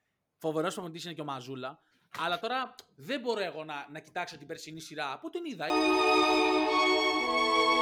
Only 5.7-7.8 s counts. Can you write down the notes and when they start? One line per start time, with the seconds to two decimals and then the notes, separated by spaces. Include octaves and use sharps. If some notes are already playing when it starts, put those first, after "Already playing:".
Already playing: D#4 F#4 A4 D#6
6.72 C#6
7.33 B3 E4 A4 C#6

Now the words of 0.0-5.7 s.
Φοβερός προπονητής είναι και ο Μαζούλα. Αλλά τώρα δεν μπορώ εγώ να, να κοιτάξω την περσινή σειρά που την είδα.